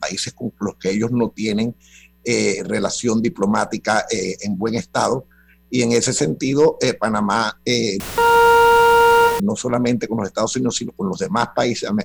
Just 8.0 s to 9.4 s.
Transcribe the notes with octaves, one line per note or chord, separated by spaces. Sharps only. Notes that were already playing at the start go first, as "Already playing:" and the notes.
A#4